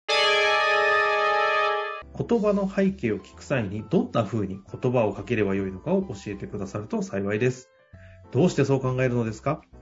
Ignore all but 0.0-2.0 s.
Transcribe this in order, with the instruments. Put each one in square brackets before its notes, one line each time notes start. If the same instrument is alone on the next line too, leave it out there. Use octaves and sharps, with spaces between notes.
[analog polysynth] G#4 A4 D5 D#5 G#5